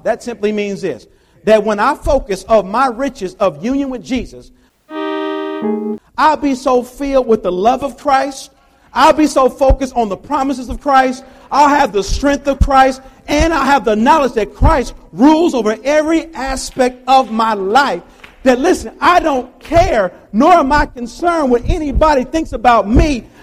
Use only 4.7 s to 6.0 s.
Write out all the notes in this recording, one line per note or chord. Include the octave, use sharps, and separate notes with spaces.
D#4 G4
A3 G#4